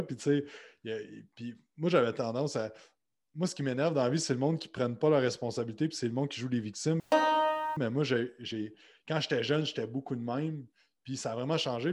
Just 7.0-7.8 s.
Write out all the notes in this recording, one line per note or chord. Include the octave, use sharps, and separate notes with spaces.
D#4